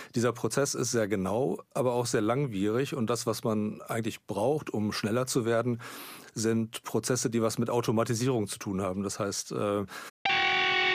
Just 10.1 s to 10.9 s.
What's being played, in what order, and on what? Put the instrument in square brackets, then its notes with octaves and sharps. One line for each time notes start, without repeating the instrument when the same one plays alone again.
[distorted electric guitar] F#4 G5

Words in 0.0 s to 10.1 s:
dieser Prozess ist sehr genau, aber auch sehr langwierig. Und das, was man eigentlich braucht, um schneller zu werden, sind Prozesse, die was mit Automatisierung zu tun haben. Das heißt, äh,